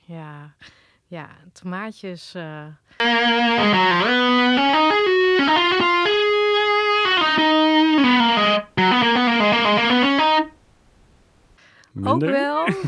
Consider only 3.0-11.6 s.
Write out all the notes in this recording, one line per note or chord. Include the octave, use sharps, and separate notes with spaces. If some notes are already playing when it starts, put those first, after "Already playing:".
Already playing: A#3
G#3
F#3
F3
B3
C#4
D#4
G#4
F#4
C#4
D#4
F4
F#4
F4
G#4
F#4
F4
D#4
D#4
C#4
B3
A#3
G#3
F#3
B3
A#3
B3
A#3
G#3
A#3
G#3
A#3
B3
C#4
D#4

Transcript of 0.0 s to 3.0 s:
Ja, ja tomaatjes eh,